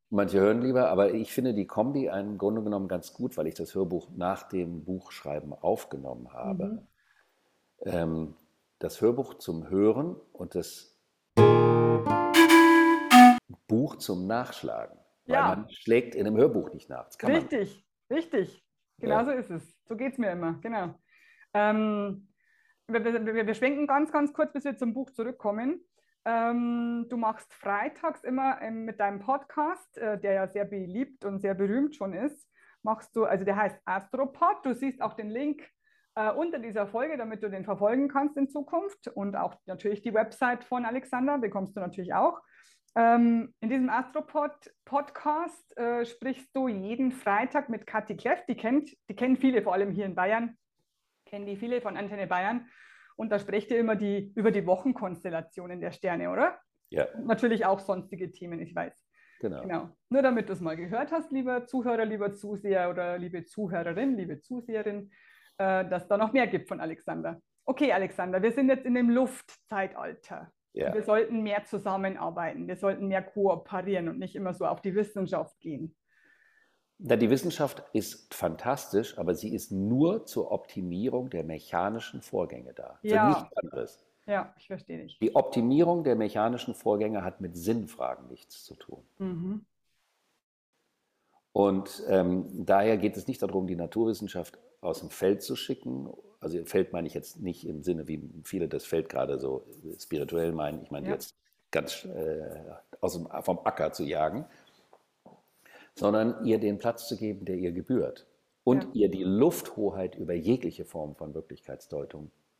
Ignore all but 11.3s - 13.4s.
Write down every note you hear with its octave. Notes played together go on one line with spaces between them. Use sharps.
A#2 D#3 G#4
D4 F4
E4
E4
B3